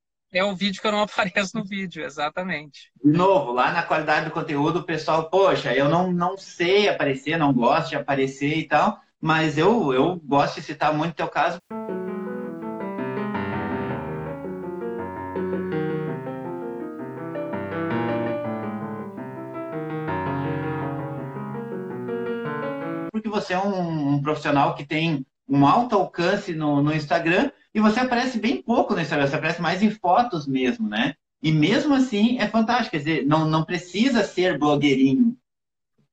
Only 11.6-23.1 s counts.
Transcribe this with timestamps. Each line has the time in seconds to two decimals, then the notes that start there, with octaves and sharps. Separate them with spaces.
11.70 A3
11.89 F#3
12.08 G#3
12.26 B3
12.44 E3
12.62 A3
12.80 G3
12.98 C3
13.17 G#3
13.34 G2
13.52 E2
13.71 C3
13.89 D#2
14.07 D#3
14.26 C#4
14.44 F#3
14.63 F3
14.81 A#3
14.99 F#2
15.16 F#2
15.36 F#3
15.53 F#3
15.72 D#3
15.90 D#3
16.07 C3
16.26 C4
16.44 F3
16.62 A#3
16.80 D#4
16.99 C3
17.17 E3
17.35 D4
17.53 G2
17.71 E3
17.90 A#2
18.09 D4
18.26 D4
18.44 A2
18.63 G#3
18.81 D3
18.99 G3
19.17 C3
19.36 E4
19.54 E4
19.72 D#3
19.90 D#3
20.08 F#2
20.26 C#3
20.44 D#3
20.63 D#3
20.81 C#3
20.99 C#3
21.17 C3
21.36 G#3
21.54 A#3
21.72 F#3
21.90 B2
22.08 A#3
22.26 A#3
22.45 D3
22.62 C#4
22.81 E3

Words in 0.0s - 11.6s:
É o vídeo que eu não apareço no vídeo, exatamente. De novo, lá na qualidade do conteúdo, o pessoal, poxa, eu não, não sei aparecer, não gosto de aparecer e tal, mas eu, eu gosto de citar muito teu caso